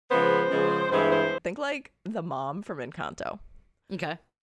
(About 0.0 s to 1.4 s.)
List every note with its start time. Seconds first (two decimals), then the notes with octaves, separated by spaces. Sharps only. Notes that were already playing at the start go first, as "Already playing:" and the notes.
0.10 C#3 F3 G#3 B3 C5
0.50 C#3 F3 G#3 B3
0.90 G2 E3 G#3 B3 C5
1.10 C5